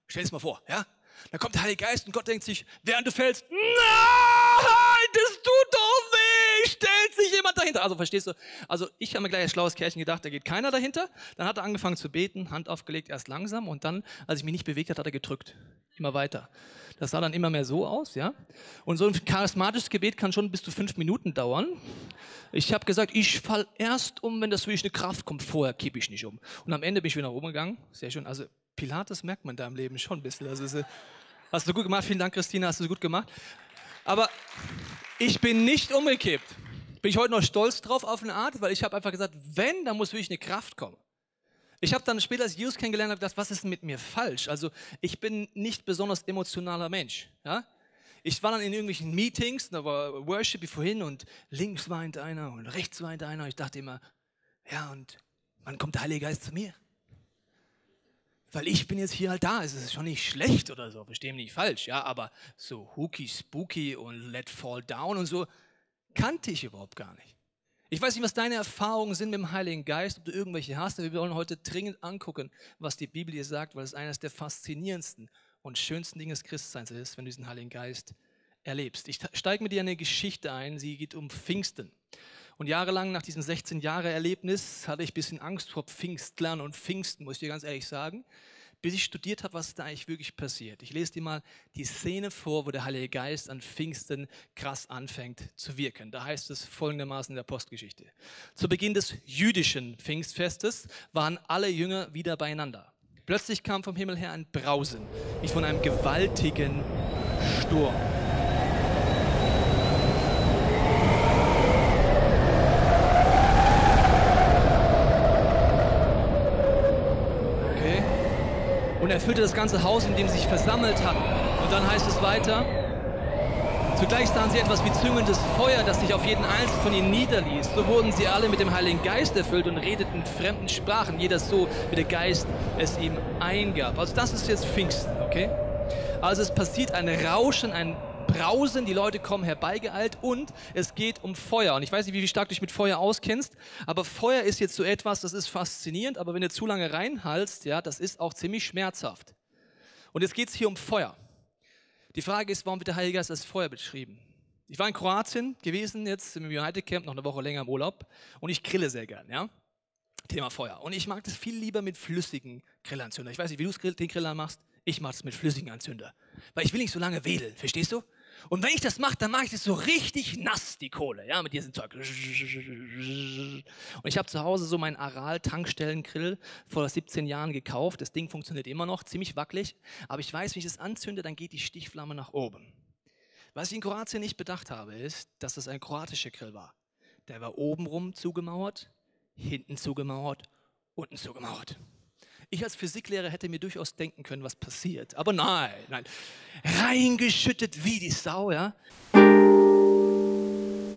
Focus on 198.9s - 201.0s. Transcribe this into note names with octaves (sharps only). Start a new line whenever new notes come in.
G#3 D4 G4 A#4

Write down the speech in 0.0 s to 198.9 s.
Stell das mal vor, ja. Dann kommt der Heilige Geist und Gott denkt sich, während du fällst, nein, das tut doch weh, stellt sich jemand dahinter. Also verstehst du? Also ich habe mir gleich ein schlaues Kerlchen gedacht, da geht keiner dahinter. Dann hat er angefangen zu beten, Hand aufgelegt, erst langsam und dann, als ich mich nicht bewegt hat, hat er gedrückt. Immer weiter. Das sah dann immer mehr so aus, ja. Und so ein charismatisches Gebet kann schon bis zu fünf Minuten dauern. Ich habe gesagt, ich fall erst um, wenn das wirklich eine Kraft kommt. Vorher kippe ich nicht um. Und am Ende bin ich wieder rumgegangen. Sehr schön. Also Pilates merkt man da im Leben schon ein bisschen. Also, ist, hast du gut gemacht. Vielen Dank, Christina. Hast du gut gemacht. Aber ich bin nicht umgekippt. Bin ich heute noch stolz drauf auf eine Art, weil ich habe einfach gesagt, wenn, dann muss wirklich eine Kraft kommen. Ich habe dann später, als ich Jesus kennengelernt habe, gedacht, was ist mit mir falsch? Also ich bin nicht besonders emotionaler Mensch. Ja? Ich war dann in irgendwelchen Meetings, da war Worship wie vorhin und links weint einer und rechts weint einer. Ich dachte immer, ja und wann kommt der Heilige Geist zu mir? Weil ich bin jetzt hier halt da. Es ist schon nicht schlecht oder so, versteh mich nicht falsch, ja, aber so hooky, spooky und let fall down und so kannte ich überhaupt gar nicht. Ich weiß nicht, was deine Erfahrungen sind mit dem Heiligen Geist, ob du irgendwelche hast, aber wir wollen heute dringend angucken, was die Bibel hier sagt, weil es eines der faszinierendsten und schönsten Dinge des Christseins ist, wenn du diesen Heiligen Geist erlebst. Ich steige mit dir in eine Geschichte ein, sie geht um Pfingsten. Und jahrelang nach diesem 16-Jahre-Erlebnis hatte ich ein bisschen Angst vor Pfingstlern und Pfingsten, muss ich dir ganz ehrlich sagen, bis ich studiert habe, was da eigentlich wirklich passiert. Ich lese dir mal die Szene vor, wo der Heilige Geist an Pfingsten krass anfängt zu wirken. Da heißt es folgendermaßen in der Postgeschichte. Zu Beginn des jüdischen Pfingstfestes waren alle Jünger wieder beieinander. Plötzlich kam vom Himmel her ein Brausen, wie von einem gewaltigen Sturm. Und erfüllte das ganze Haus, in dem sie sich versammelt hatten. Und dann heißt es weiter, Zugleich sahen sie etwas wie züngelndes Feuer, das sich auf jeden Einzelnen von ihnen niederließ. So wurden sie alle mit dem Heiligen Geist erfüllt und redeten fremden Sprachen, jeder so, wie der Geist es ihm eingab. Also das ist jetzt Pfingsten, okay? Also es passiert ein Rauschen, ein Brausen, die Leute kommen herbeigeeilt und es geht um Feuer. Und ich weiß nicht, wie stark du dich mit Feuer auskennst, aber Feuer ist jetzt so etwas, das ist faszinierend, aber wenn du zu lange reinhalst, ja, das ist auch ziemlich schmerzhaft. Und jetzt geht es hier um Feuer. Die Frage ist, warum wird der Heilige Geist als Feuer beschrieben? Ich war in Kroatien gewesen, jetzt im United Camp, noch eine Woche länger im Urlaub und ich grille sehr gern, ja. Thema Feuer. Und ich mag das viel lieber mit flüssigen Grillanzünder. Ich weiß nicht, wie du den Grill machst. Ich mache es mit flüssigen Anzünder. Weil ich will nicht so lange wedeln, verstehst du? Und wenn ich das mache, dann mache ich das so richtig nass, die Kohle, ja, mit diesem Zeug. Und ich habe zu Hause so meinen Aral-Tankstellengrill vor 17 Jahren gekauft. Das Ding funktioniert immer noch, ziemlich wackelig. Aber ich weiß, wenn ich das anzünde, dann geht die Stichflamme nach oben. Was ich in Kroatien nicht bedacht habe, ist, dass das ein kroatischer Grill war. Der war obenrum zugemauert, hinten zugemauert, unten zugemauert. Ich als Physiklehrer hätte mir durchaus denken können, was passiert. Aber nein, nein. Reingeschüttet wie die Sau, ja.